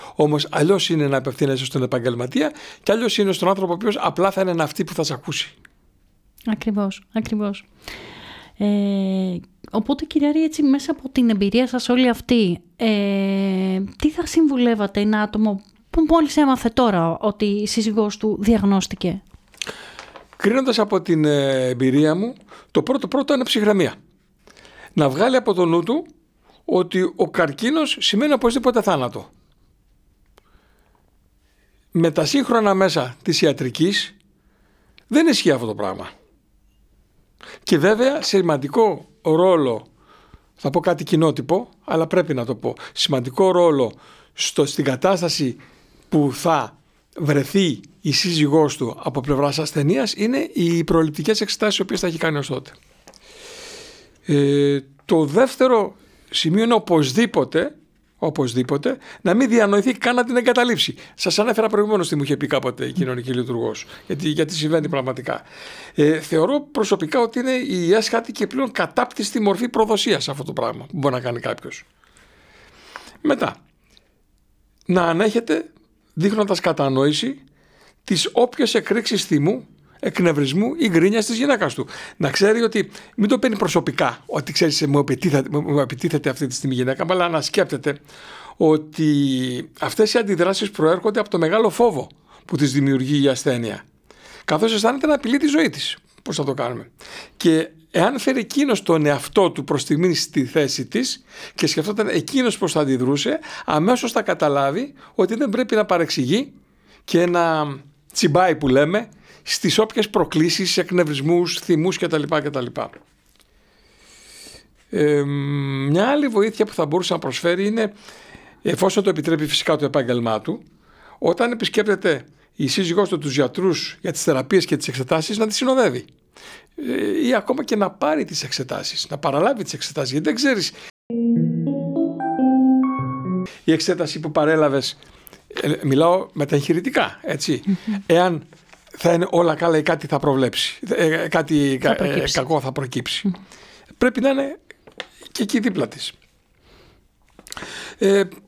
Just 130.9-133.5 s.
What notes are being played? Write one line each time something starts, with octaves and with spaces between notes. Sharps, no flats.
A#3
E3
C#4
E4
G5
C4
C#6
C3
F#3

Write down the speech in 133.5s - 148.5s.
η εξέταση που παρέλαβες ε, μιλάω μεταγχειρητικά έτσι εάν θα είναι όλα καλά ή κάτι θα προβλέψει, ε, κάτι θα ε, κακό θα προκύψει. Πρέπει να είναι και εκεί δίπλα της. Ε,